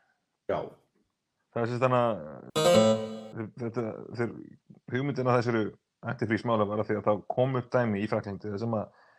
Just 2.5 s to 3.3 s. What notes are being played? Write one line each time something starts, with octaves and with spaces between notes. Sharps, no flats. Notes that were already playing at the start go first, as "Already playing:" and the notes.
D#3
F3
A2